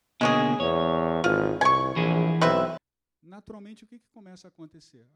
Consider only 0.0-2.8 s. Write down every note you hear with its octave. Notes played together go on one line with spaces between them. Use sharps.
B2 D3 G#3 A#3 C#4 G#4
E2 C#5
G#1 F4
C2 G#5 C#6
A#1 E3 E4 G#4
B1 C4 B4 E5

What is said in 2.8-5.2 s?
Naturalmente, o que, que começa a acontecer?